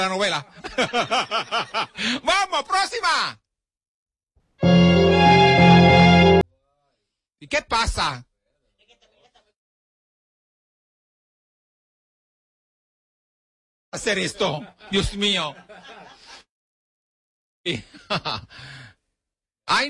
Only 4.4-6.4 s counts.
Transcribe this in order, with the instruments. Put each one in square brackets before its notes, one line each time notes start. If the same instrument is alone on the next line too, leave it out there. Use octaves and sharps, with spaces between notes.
[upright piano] F2 [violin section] C#5 F5
[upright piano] G3
[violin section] F5 G#5
[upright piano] C3
[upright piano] F2 [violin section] F5 G#5
[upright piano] F2 [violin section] F5 G#5
[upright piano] G3